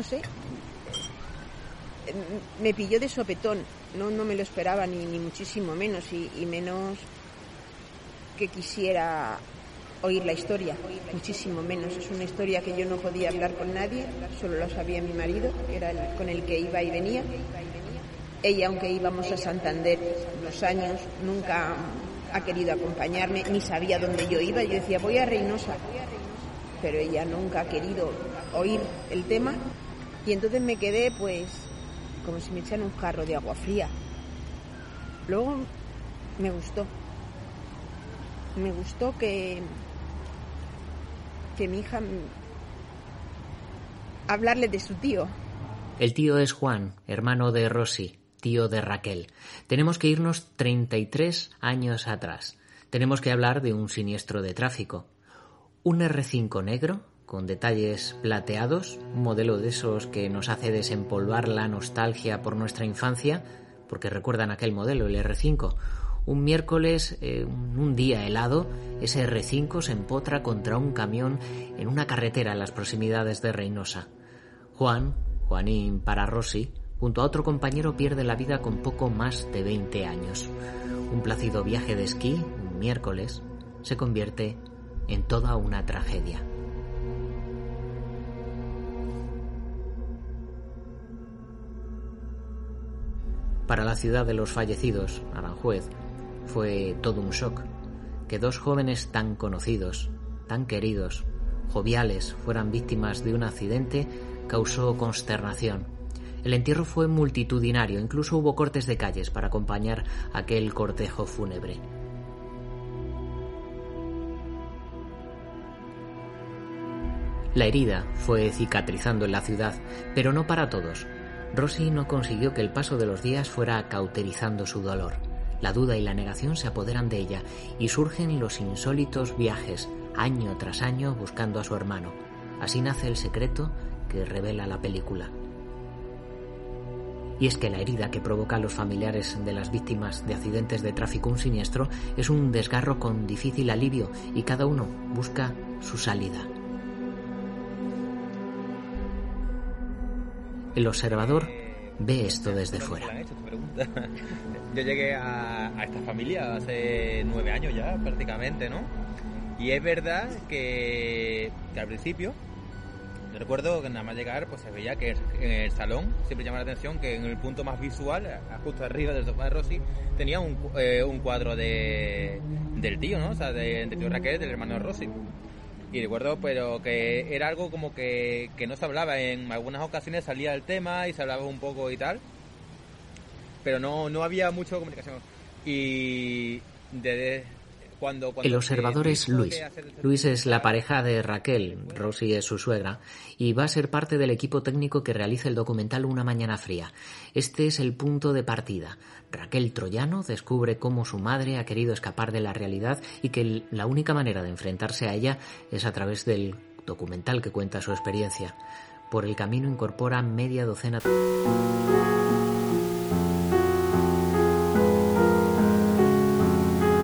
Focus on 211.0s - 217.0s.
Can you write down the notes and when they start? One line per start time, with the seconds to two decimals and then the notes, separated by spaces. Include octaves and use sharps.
211.05 F#3 B4
211.45 A#2
211.87 F#3 G#4
211.94 F#4
212.02 G#4
212.29 A#2
212.69 F3
213.11 F2
213.51 F3 F#4
213.92 F2
214.33 F3 G#4
214.74 G#2 B4
215.16 F3 A#4
215.58 G#2
215.98 C#3 F#4
216.39 F2
216.81 G#4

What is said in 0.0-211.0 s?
sé, me pilló de sopetón, no, no me lo esperaba ni, ni muchísimo menos y, menos que quisiera oír la historia, muchísimo menos. Es una historia que yo no podía hablar con nadie, solo lo sabía mi marido, que era el con el que iba y venía. Ella, aunque íbamos a Santander unos años, nunca ha querido acompañarme, ni sabía dónde yo iba. Yo decía, voy a Reynosa, pero ella nunca ha querido oír el tema. Y entonces me quedé, pues, como si me echaran un jarro de agua fría. Luego me gustó. Me gustó que, que mi hija hablarle de su tío. El tío es Juan, hermano de Rosy, tío de Raquel. Tenemos que irnos 33 años atrás. Tenemos que hablar de un siniestro de tráfico. Un R5 negro con detalles plateados, un modelo de esos que nos hace desempolvar la nostalgia por nuestra infancia, porque recuerdan aquel modelo, el R5. Un miércoles, eh, un día helado, ese R5 se empotra contra un camión en una carretera en las proximidades de Reynosa. Juan, Juanín para Rossi, junto a otro compañero pierde la vida con poco más de 20 años. Un plácido viaje de esquí, un miércoles, se convierte en toda una tragedia. Para la ciudad de los fallecidos, Aranjuez, fue todo un shock. Que dos jóvenes tan conocidos, tan queridos, joviales, fueran víctimas de un accidente causó consternación. El entierro fue multitudinario, incluso hubo cortes de calles para acompañar aquel cortejo fúnebre. La herida fue cicatrizando en la ciudad, pero no para todos. Rosy no consiguió que el paso de los días fuera cauterizando su dolor. La duda y la negación se apoderan de ella y surgen los insólitos viajes, año tras año, buscando a su hermano. Así nace el secreto que revela la película. Y es que la herida que provoca a los familiares de las víctimas de accidentes de tráfico un siniestro es un desgarro con difícil alivio y cada uno busca su salida. El observador ve esto desde fuera. Yo llegué a, esta familia hace nueve años ya, prácticamente, ¿no? Y es verdad que, al principio, yo recuerdo que nada más llegar, pues se veía que en el salón siempre llama la atención que en el punto más visual, justo arriba del sofá de Rosy, tenía un, eh, cuadro de, del tío, ¿no? O sea, de, de tío Raquel, del hermano de Rosy. Y recuerdo, pero que era algo como que, no se hablaba. En algunas ocasiones salía el tema y se hablaba un poco y tal. Pero no, no había mucha comunicación. Y el observador es Luis. Luis es la pareja de Raquel, Rosy es su suegra, y va a ser parte del equipo técnico que realiza el documental Una Mañana Fría. Este es el punto de partida. Raquel Troyano descubre cómo su madre ha querido escapar de la realidad y que la única manera de enfrentarse a ella es a través del documental que cuenta su experiencia. Por el camino incorpora media docena